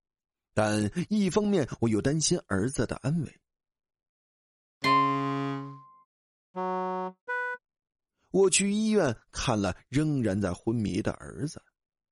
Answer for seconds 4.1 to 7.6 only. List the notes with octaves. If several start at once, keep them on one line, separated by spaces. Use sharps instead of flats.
C#3 C6
F#3
B4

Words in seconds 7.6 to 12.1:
我去医院看了仍然在昏迷的儿子。